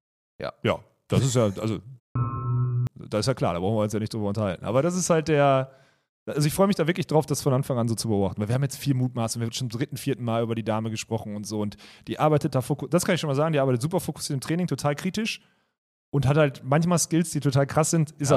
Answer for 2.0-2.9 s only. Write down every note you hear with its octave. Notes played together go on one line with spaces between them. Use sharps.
B2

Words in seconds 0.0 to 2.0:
Ja. Ja, das ist ja, also,